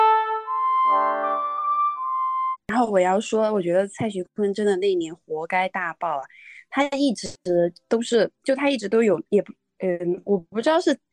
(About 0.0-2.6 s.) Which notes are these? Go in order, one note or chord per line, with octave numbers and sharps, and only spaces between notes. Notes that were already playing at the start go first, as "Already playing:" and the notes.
Already playing: A4
C6
A3 D4 G4
D6
D6
C6